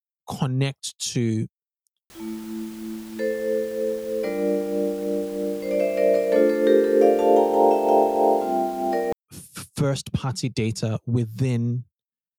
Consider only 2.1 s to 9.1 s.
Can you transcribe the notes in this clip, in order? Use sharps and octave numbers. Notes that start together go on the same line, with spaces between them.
A3 E4
A4 C5
G3 D4 F4 A#4 D5
C5
D5
C5 E5
A#4 D5
A#4 D5
A3 D4 F4 A4 C5
A4 C5
G4 A#4
A4
D5 F5
F5 A5
G5 A#5
G5 A#5
E5 G5
E5 G5
G3 C4 F4
A#4 D5